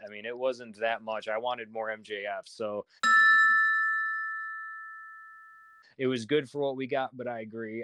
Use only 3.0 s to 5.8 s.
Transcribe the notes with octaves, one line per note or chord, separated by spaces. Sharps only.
E6 A6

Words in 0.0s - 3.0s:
I mean it wasn't that much. I wanted more mjf so